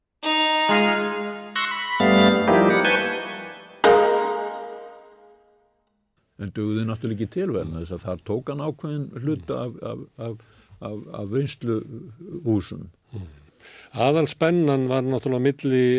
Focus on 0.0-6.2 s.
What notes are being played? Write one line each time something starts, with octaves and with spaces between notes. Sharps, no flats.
D#4
G#3 F4 G#4
C6 C#6 E6 F#6 A#6
B5
G2 G3 A3 B3 F5 A6
F3 G3 A#3 D#4 E4 G4
F#5
B4 G#5 A5 C#6 G6
G#3 A#3 D#4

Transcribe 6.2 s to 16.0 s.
en dugði náttúrulega ekki tilverna þess að þar tók hann ákveðin hluta af, af, af, af vinslu húsum mm. Aðal spennan var náttúrulega milli